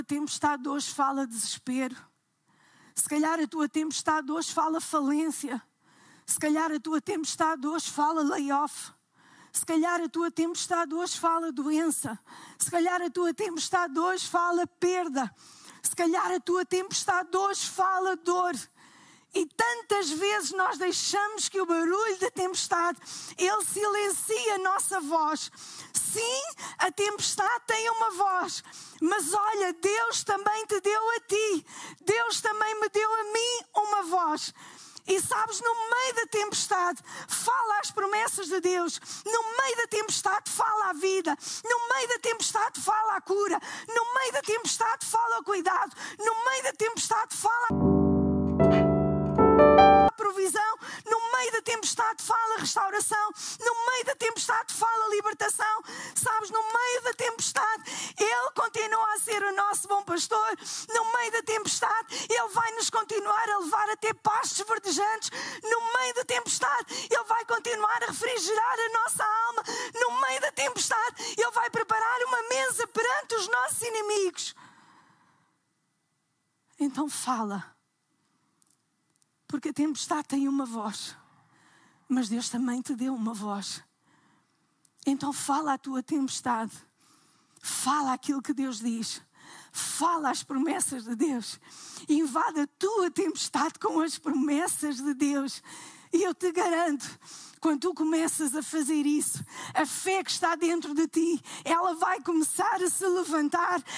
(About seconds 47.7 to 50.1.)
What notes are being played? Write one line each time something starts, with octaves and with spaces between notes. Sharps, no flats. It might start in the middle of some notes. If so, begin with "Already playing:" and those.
Already playing: E2 D3 G3
E2 D3 G3
D2 D3 G3 E5
D2 D3 G3 A4
D5
G5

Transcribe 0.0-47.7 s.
tempestade hoje fala desespero. Se calhar a tua tempestade hoje fala falência. Se calhar a tua tempestade hoje fala layoff. Se calhar a tua tempestade hoje fala doença. Se calhar a tua tempestade hoje fala perda. Se calhar a tua tempestade hoje fala dor. E tantas vezes nós deixamos que o barulho da tempestade, ele silencia a nossa voz. Sim, a tempestade tem uma voz, mas olha, Deus também te deu a ti, Deus também me deu a mim uma voz. E sabes, no meio da tempestade, fala as promessas de Deus. No meio da tempestade, fala a vida. No meio da tempestade, fala a cura. No meio da tempestade, fala o cuidado. No meio da tempestade, fala